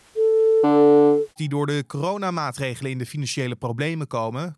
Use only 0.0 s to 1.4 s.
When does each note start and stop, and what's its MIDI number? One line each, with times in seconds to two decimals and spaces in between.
0.16 1.21 69
0.64 1.14 50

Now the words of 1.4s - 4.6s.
die door de coronamaatregelen in de financiële problemen komen,